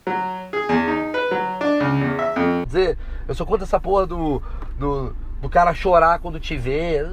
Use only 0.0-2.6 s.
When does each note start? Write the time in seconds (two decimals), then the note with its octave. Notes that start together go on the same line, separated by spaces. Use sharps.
0.07 F#3
0.53 G#4
0.69 E2
0.88 D#4
1.14 B4
1.31 F#3
1.61 D4
1.80 C#2
2.01 E2
2.19 E5
2.36 F2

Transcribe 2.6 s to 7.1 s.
dizer? Eu sou contra essa porra do, do, do cara chorar quando te vê.